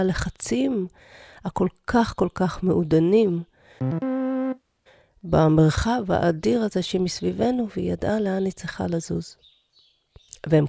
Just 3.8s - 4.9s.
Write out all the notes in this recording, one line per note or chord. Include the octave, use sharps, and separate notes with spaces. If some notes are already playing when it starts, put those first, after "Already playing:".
C3
E3
C4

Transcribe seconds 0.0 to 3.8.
הלחצים הכל כך כל כך מעודנים